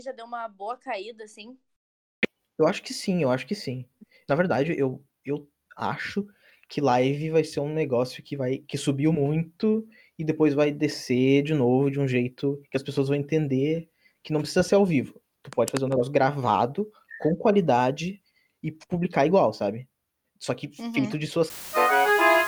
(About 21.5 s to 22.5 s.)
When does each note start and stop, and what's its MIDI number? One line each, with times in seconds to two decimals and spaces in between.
21.75 21.83 50
21.75 21.83 59
21.75 21.83 65
21.75 21.83 69
21.75 21.83 75
21.89 22.02 49
21.89 22.02 78
22.05 22.17 68
22.18 22.40 64
22.18 22.40 65
22.18 22.40 68